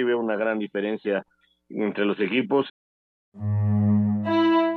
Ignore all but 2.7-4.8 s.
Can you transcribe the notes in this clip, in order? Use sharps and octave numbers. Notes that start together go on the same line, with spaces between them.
G#2
E4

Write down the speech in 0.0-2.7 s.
veo una gran diferencia entre los equipos.